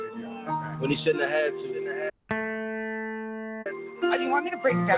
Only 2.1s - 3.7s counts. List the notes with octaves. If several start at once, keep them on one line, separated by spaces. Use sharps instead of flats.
A3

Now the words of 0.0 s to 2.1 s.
when he shouldn't have had to.